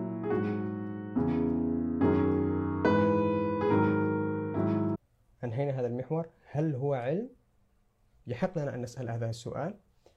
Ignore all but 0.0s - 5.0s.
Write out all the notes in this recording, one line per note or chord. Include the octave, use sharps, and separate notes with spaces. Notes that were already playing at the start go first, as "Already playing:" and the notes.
Already playing: A#2 F#3 E4
G#4
G#2 F#3 F#4
E2 C#3 E3
F#2 D#3 F#3 G#4
G#2 E3 B4
G#4
G#2 D#3 F#3 A#4
G#2 D#3 F#3 E4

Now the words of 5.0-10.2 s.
أنهينا هذا المحور. هل هو علم؟ يحق لنا أن نسأل هذا السؤال